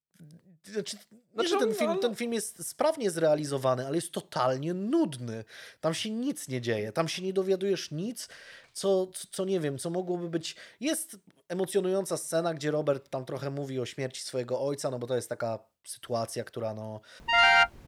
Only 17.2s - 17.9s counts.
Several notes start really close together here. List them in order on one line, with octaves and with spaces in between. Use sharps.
A#5 F5 F6 G5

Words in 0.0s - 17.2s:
znaczy, znaczy ten, film, ten film jest sprawnie zrealizowany, ale jest totalnie nudny. Tam się nic nie dzieje, tam się nie dowiadujesz nic, co, co nie wiem, co mogłoby być. Jest emocjonująca scena, gdzie Robert tam trochę mówi o śmierci swojego ojca, no bo to jest taka sytuacja, która no